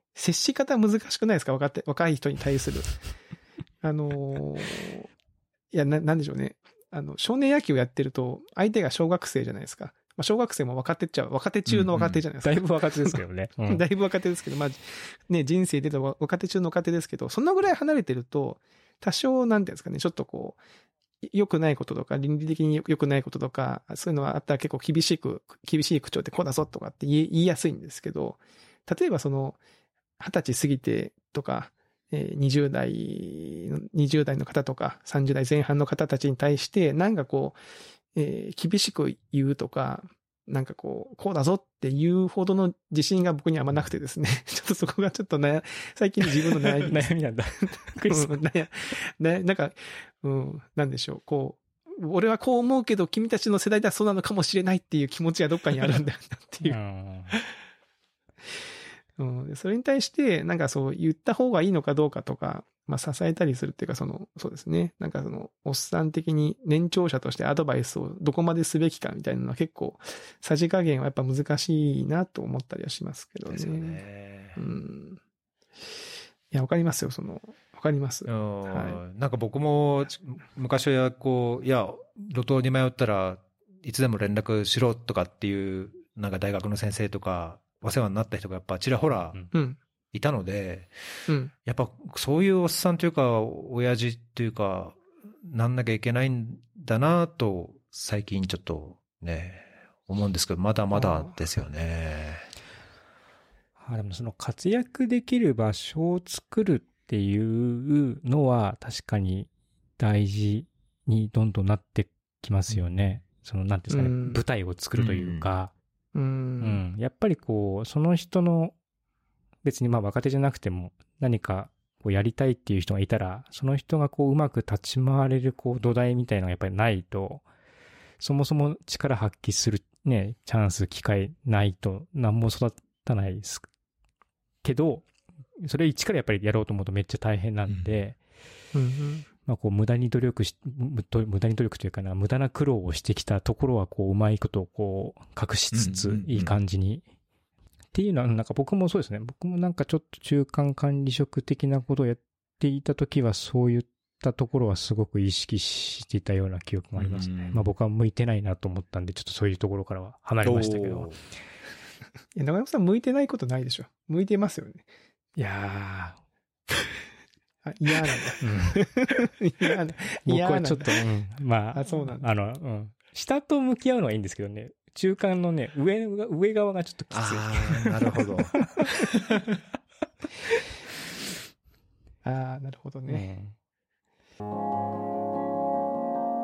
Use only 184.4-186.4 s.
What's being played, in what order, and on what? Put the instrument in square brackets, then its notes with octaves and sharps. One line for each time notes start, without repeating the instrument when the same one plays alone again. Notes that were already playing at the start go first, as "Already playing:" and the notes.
Already playing: [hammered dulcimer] G#2
F3 C#4
G#2
F3 C#4
G#2
F3 C#4
F3
A#3 D#4
F3
A#3 D#4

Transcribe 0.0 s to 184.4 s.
接し方難しくないですか？若手、若い人に対する。あのーいや、な、なんでしょうね。あの、少年野球やってると、相手が小学生じゃないですか。まあ、小学生も若手っちゃ、若手中の若手じゃないですか。だいぶ若手ですけどね。うんだいぶ若手ですけど、まあ、ね、人生出た若手中の若手ですけど、そのぐらい離れてると、多少、なんていうんですかね、ちょっとこう、良くないこととか、倫理的に良くないこととか、そういうのはあったら結構厳しく、厳しい口調でこうだぞとかって言い言いやすいんですけど、例えばその、二十歳過ぎてとか、えー20代 の、20代の方とか、30代前半の方たちに対して、なんかこ う、えー厳しく言うとか、なんかこう、こうだぞっていうほどの自信が僕にはあんまなくてですね。ちょっとそこがちょっとね、最近の自分の悩み。悩みなんだ。クリスうん、なや、な、なんか、うん、なんでしょう、こう、俺はこう思うけど、君たちの世代ではそうなのかもしれないっていう気持ちがどっかにあるんだよなっていうう。んそれに対して、なんかそう言った方がいいのかどうかとか、まあ支えたりするっていうか、その、そうですね。なんかその、おっさん的に年長者としてアドバイスをどこまですべきかみたいなのは結構、さじ加減はやっぱ難しいなと思ったりはしますけどね。ですよねう。ん。いや、わかりますよ、その、わかります。うんはなんか僕も、ち昔はこう、いや、路頭に迷ったらいつでも連絡しろとかっていう、なんか大学の先生とか、お世話になった人がやっぱちらほらうんうん。いたので、うん。やっぱそういうおっさんというか、親父っていうか、なんなきゃいけないんだなと、最近ちょっとね、思うんですけど、まだまだですよね。あでもその活躍できる場所を作るっていうのは確かに大事にどんどんなってきますよね。その、なんていうんですかね、うん舞台を作るというか、う。うんん。やっぱりこう、その人の、別にまあ若手じゃなくても何かこうやりたいっていう人がいたら、その人がこううまく立ち回れるこう土台みたいなのがやっぱりないと、そもそも力発揮するね、チャンス、機会ないと何も育たないですけど、それ一からやっぱりやろうと思うとめっちゃ大変なんで、うん。まあこう無駄に努力し、む無駄に努力というかな、無駄な苦労をしてきたところはこううまいことをこう隠しつつうんうんうんいい感じに。っていうのはなんか僕もそうですね。僕もなんかちょっと中間管理職的なことをやっていた時はそういったところはすごく意識していたような記憶がありますね。うんまあ僕は向いてないなと思ったんで、ちょっとそういうところからは離れましたけど。いや、長山さん向いてないことないでしょ。向いてますよね。いやあ、嫌なんだ。ー、うん、 嫌な。僕はちょっと、うん、まあ、あそうなんだあの、うん。下と向き合うのはいいんですけどね、中間のね、上が、上側がちょっときつい。ああ、なるほど。ああ、なるほどね。